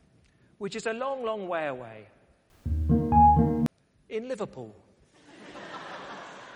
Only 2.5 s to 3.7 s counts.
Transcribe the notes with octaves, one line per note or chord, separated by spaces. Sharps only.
D#2
D#3 A#3
D#2 G#5
D#3 A#3